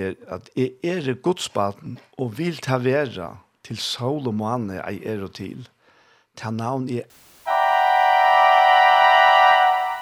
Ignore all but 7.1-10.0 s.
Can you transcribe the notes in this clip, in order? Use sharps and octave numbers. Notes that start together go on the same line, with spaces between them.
D5 E5 F#5 G5 A#5 B5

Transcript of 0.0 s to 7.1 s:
her, at er er godsbaten og vil ta vera til sol og måne ei er og til. Ta navn jeg